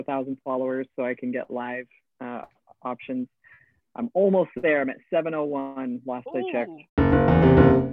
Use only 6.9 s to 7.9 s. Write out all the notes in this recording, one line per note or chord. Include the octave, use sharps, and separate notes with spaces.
F#1
F#1
E2
C3
F#1